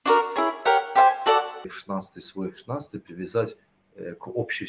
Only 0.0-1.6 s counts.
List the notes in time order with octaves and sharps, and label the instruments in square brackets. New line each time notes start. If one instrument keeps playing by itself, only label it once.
[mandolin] D4 F#4 A#4
E4 G#4 C#5
G4 A#4 C#5 F#5
G4 C5 F5 G#5
F#4 A4 D5 F#5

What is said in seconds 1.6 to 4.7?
F-16 свой F-16 привязать э, к общей